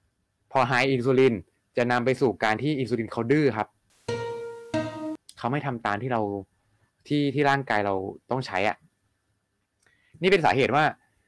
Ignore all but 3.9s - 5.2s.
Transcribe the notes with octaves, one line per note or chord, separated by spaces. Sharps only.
A#4
D#4